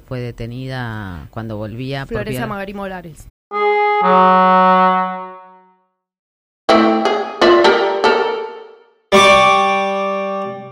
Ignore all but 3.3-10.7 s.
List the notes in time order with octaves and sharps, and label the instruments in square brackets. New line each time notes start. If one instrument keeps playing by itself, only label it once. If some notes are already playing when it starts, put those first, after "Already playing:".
[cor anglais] G#4
F#3
[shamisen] A3 C4 E4
G#4
F4 D5 E5
G3 A4 A#4
A4 A#4
[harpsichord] G3 C#6 D6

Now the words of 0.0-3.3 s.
fue detenida cuando volvía. Florencia Magari Morales.